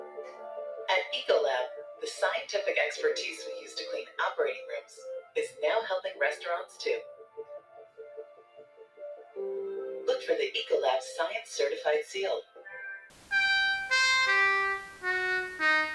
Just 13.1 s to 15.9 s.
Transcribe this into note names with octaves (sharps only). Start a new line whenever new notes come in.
G5
C5
G4
F#4
D#4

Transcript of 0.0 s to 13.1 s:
Ecolab, the scientific expertise we use to clean operating rooms is now helping restaurants too. Look for the Ecolab Science Certified Seal.